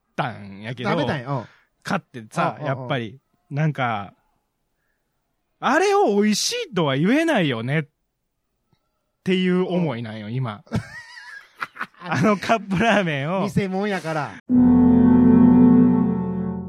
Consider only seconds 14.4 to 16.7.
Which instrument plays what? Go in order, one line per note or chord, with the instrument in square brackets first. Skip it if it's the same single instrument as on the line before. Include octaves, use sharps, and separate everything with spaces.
[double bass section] F1 F#3 A3 [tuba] B3